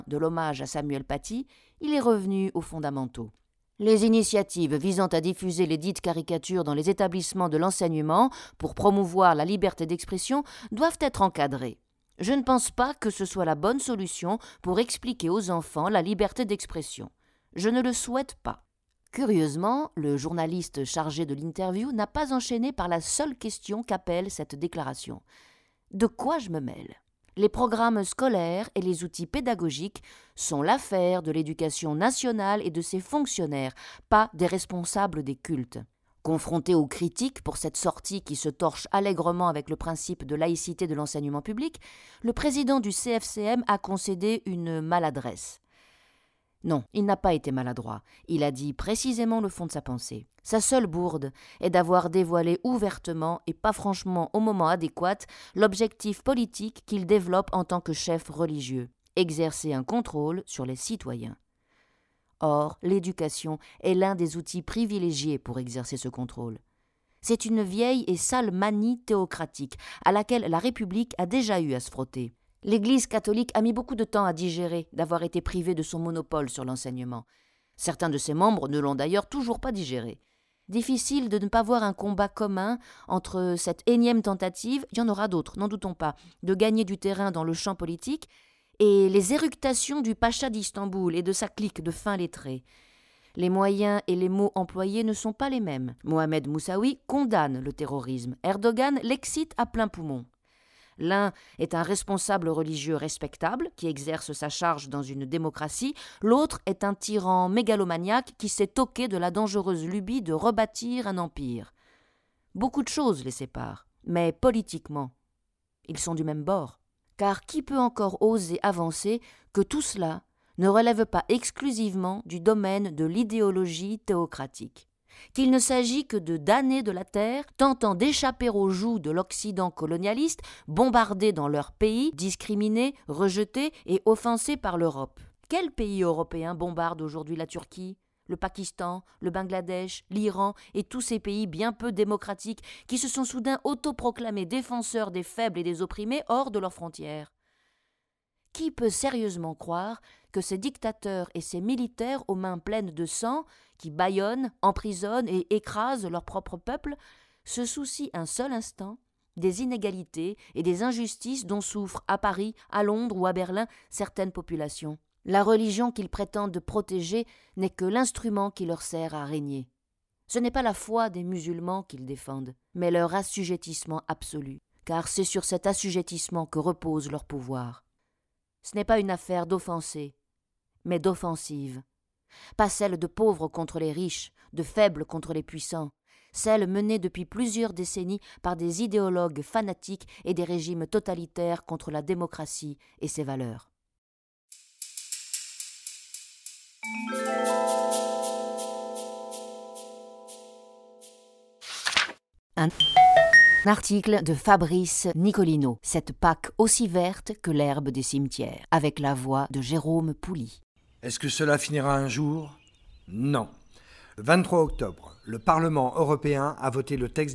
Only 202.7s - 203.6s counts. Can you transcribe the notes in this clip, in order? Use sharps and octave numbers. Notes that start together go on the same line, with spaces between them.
G7
F#5
E5
A#6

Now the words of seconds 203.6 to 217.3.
article de Fabrice Nicolino, cette Pâque aussi verte que l'herbe des cimetières, avec la voix de Jérôme Pouly. Est-ce que cela finira un jour? Non. Le 23 octobre, le Parlement européen a voté le texte